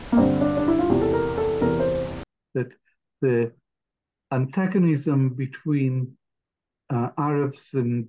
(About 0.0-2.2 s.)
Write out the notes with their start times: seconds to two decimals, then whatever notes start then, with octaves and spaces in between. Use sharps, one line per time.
0.12 A#3
0.17 G2 D3 C4
0.41 D4
0.57 D4
0.68 E4
0.79 F4
0.89 E2 C3 E3 G4
1.02 A4
1.13 A#4
1.38 A4
1.61 E2 C3 E3 A#4
1.80 C5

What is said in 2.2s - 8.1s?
that the antagonism between uh, Arabs and